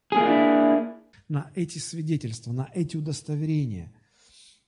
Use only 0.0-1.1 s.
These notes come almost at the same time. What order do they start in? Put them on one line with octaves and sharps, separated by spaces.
G#4 A#3 F4 D4 E4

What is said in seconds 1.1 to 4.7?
на эти свидетельства, на эти удостоверения–